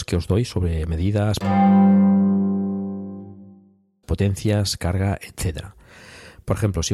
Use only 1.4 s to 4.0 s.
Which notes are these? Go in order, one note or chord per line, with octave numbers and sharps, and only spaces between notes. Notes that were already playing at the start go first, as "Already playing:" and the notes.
G2 F3